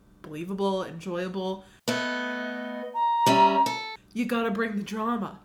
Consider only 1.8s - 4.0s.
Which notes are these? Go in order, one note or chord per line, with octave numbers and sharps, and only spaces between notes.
A3 B3 D#5
A#5
G3 C#4 E5
A4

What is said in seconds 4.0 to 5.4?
you gotta bring the drama.